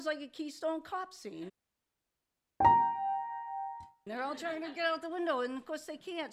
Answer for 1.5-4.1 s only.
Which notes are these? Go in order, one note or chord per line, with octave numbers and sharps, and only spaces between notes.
G5 A#5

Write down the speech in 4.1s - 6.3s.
They're all trying to get out the window, and of course they can't.